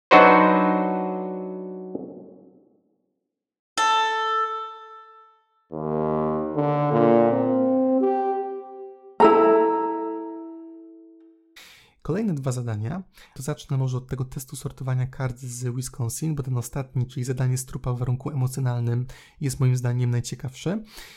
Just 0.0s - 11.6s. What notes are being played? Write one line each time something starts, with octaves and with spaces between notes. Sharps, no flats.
F#3 D4 D#4 F#4 B4 C5
A4
D#2
D3
A#2
C4
G4
E4 A4 A#5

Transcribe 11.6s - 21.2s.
Kolejne dwa zadania, to zacznę może od tego testu sortowania kart z Wisconsin, bo ten ostatni, czyli zadanie strupa w warunku emocjonalnym jest moim zdaniem najciekawszy.